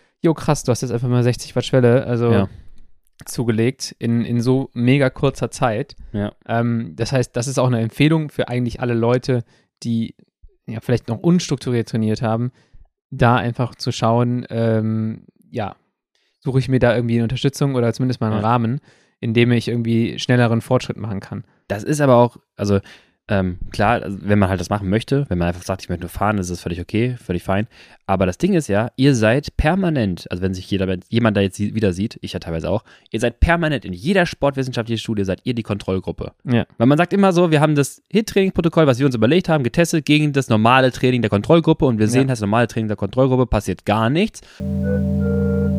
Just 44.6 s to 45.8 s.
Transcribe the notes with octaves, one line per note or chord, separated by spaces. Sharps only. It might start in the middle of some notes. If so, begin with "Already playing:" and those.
Already playing: F2 D3 G3
B4
A#4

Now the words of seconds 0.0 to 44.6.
jo krass, du hast jetzt einfach mal 60 Watt Schwelle, also Ja. zugelegt in, in so mega kurzer Zeit. Ja. Ähm, das heißt, das ist auch eine Empfehlung für eigentlich alle Leute, die ja vielleicht noch unstrukturiert trainiert haben, da einfach zu schauen, ähm, ja, suche ich mir da irgendwie eine Unterstützung oder zumindest mal einen Ja. Rahmen, in dem ich irgendwie schnelleren Fortschritt machen kann. Das ist aber auch, also ähm, klar, also wenn man halt das machen möchte, wenn man einfach sagt, ich möchte nur fahren, ist das völlig okay, völlig fein. Aber das Ding ist ja, ihr seid permanent, also wenn sich jeder, jemand da jetzt wieder sieht, ich ja teilweise auch, ihr seid permanent in jeder sportwissenschaftlichen Studie, seid ihr die Kontrollgruppe. Ja. Weil man sagt immer so, wir haben das HIT-Training-Protokoll, was wir uns überlegt haben, getestet gegen das normale Training der Kontrollgruppe und wir sehen, Ja. das normale Training der Kontrollgruppe passiert gar nichts.